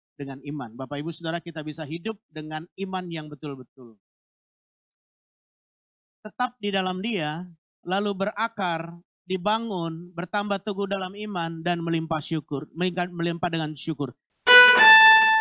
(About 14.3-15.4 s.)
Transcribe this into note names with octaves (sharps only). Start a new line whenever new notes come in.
B4
A5